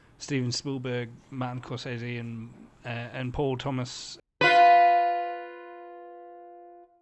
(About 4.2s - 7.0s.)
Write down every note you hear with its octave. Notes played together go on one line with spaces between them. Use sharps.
F4 B4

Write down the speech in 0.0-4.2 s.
Steven Spielberg, Martin Scorsese, and uh, and Paul Thomas